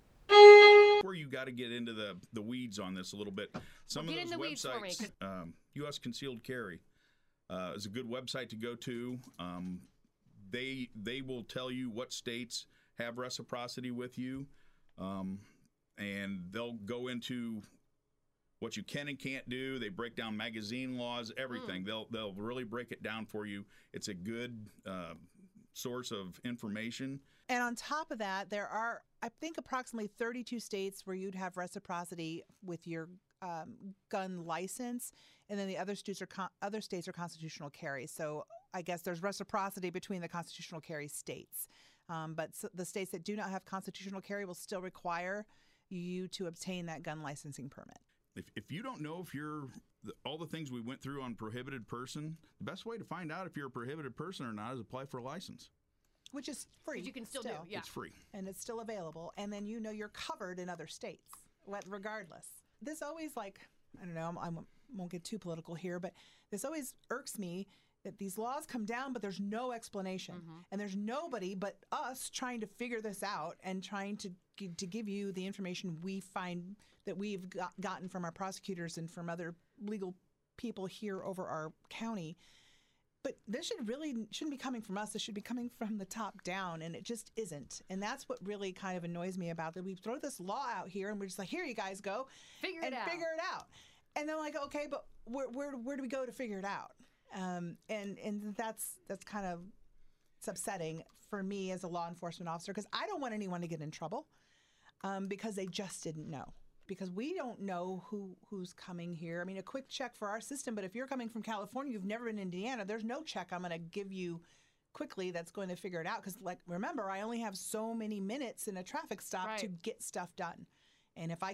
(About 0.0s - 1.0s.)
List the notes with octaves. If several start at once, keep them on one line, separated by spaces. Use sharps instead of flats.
G#4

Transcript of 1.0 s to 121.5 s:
where you got to get into the the weeds on this a little bit. Some Well, of those the weeds for me, websites, um, U.S. Concealed Carry, uh, is a good website to go to. Um, they they will tell you what states have reciprocity with you, um, and they'll go into what you can and can't do. They break down magazine laws, everything. They'll they'll really break it down for you. It's a good uh, source of information. And on top of that, there are, I think, approximately 32 states where you'd have reciprocity with your um, gun license, and then the other states are con- other states are constitutional carry. So I guess there's reciprocity between the constitutional carry states, um, but s the states that do not have constitutional carry will still require you to obtain that gun licensing permit. If, if you don't know if you're the, all the things we went through on prohibited person, the best way to find out if you're a prohibited person or not is apply for a license. Which is free. You can still, do, yeah. It's free. and it's still available. And then you know you're covered in other states, what regardless. This always like I don't know. I won't get too political here, but this always irks me that these laws come down, but there's no explanation, mm-hmm. and there's nobody but us trying to figure this out and trying to to give you the information we find that we've got, gotten from our prosecutors and from other legal people here over our county but this should really shouldn't be coming from us. This should be coming from the top down, and it just isn't. And that's what really kind of annoys me about that. We throw this law out here, and we're just like, "Here, you guys go, Figure it out." figure it out." And they're like, "Okay, but where where where do we go to figure it out?" Um, and and that's that's kind of it's upsetting for me as a law enforcement officer because I don't want anyone to get in trouble um, because they just didn't know. Because we don't know who who's coming here. I mean, a quick check for our system, but if you're coming from California, you've never been to Indiana, there's no check I'm going to give you quickly that's going to figure it out. Because, like, remember, I only have so many minutes in a traffic stop to get stuff done. And if I